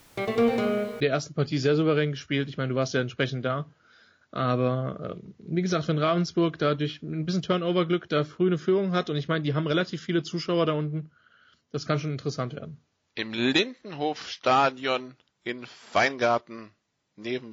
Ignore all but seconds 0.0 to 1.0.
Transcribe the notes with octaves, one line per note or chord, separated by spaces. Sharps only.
G3
A3
A#3
C4
G#3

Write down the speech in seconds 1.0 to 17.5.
der ersten Partie sehr souverän gespielt. Ich meine, du warst ja entsprechend da. Aber äh, wie gesagt, wenn Ravensburg da durch ein bisschen Turnover-Glück da früh eine Führung hat und ich meine, die haben relativ viele Zuschauer da unten, das kann schon interessant werden. Im Lindenhofstadion in Weingarten neben